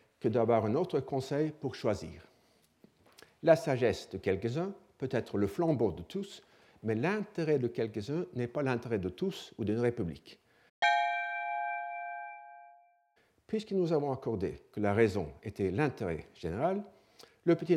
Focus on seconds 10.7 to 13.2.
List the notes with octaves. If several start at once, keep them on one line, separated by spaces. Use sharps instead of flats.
F5 G#5 G6 D7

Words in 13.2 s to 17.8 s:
Puisque nous avons accordé que la raison était l'intérêt général, le petit